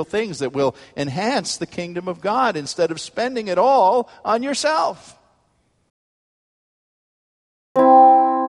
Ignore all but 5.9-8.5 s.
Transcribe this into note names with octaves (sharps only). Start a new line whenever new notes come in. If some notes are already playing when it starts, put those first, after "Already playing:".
C4 E4